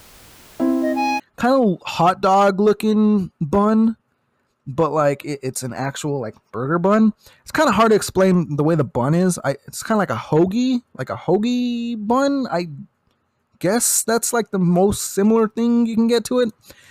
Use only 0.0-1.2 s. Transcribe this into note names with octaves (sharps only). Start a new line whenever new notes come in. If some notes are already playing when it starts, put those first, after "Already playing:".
C4 E4
D#5
G#5